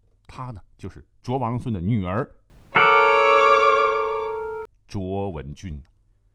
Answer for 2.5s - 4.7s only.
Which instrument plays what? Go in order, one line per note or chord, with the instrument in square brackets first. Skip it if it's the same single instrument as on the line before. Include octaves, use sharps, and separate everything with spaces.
[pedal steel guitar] A4 A#4 F#5 [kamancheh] C#5 D6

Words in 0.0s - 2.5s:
她呢就是卓王孙的女儿